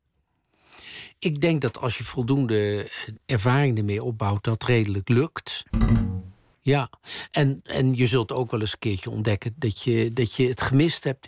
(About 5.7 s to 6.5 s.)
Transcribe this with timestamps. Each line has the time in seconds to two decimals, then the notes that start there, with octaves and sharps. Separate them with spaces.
5.73 A2
5.81 B2
5.88 A#2
5.95 F#2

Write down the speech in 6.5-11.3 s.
Ja. En, en je zult ook wel eens een keertje ontdekken dat je, dat je het gemist hebt.